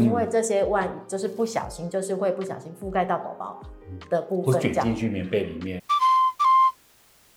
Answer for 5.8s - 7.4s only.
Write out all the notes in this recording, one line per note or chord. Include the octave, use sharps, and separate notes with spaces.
D6
C6
D6
C6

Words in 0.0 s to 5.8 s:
因为这些万一就是不小心，就是会不小心覆盖到宝宝的部分。卷进去棉被里面。